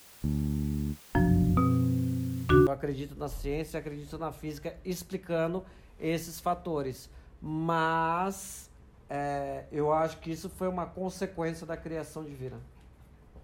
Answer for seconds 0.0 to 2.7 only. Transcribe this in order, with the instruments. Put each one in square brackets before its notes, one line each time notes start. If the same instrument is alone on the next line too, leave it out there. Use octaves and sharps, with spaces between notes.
[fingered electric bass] D2
[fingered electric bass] F1 B1 D4 [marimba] F#2 F3
[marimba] B2 [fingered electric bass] C4
[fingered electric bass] D#2 C#3 [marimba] D4 F#4